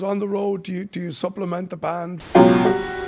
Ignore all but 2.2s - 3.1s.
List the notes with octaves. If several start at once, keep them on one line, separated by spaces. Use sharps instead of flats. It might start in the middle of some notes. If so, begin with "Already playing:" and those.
C#2 B2 F#3 F4 G5
G3 F#4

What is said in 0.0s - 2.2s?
on the road, do you do you supplement the band